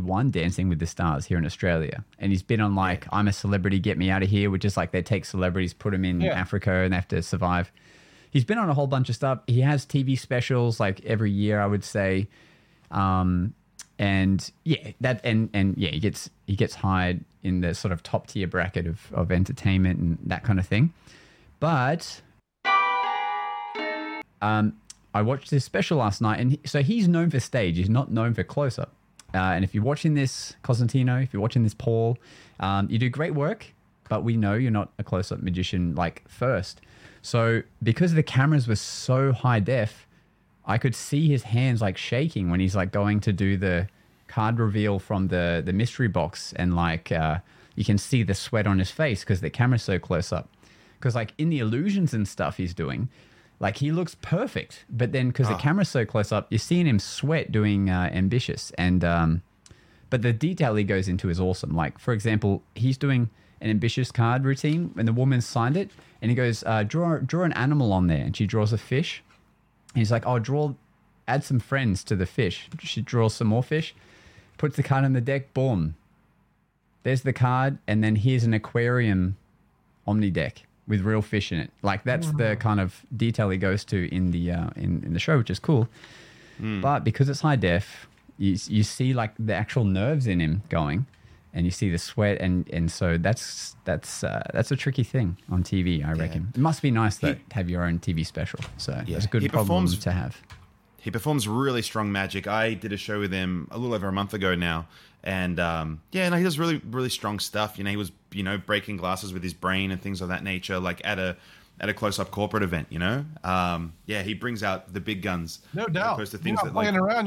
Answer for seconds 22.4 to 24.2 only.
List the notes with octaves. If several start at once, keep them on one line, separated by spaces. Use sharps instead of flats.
B4 G5 B5 D6
G#4 A#5
D#4 A4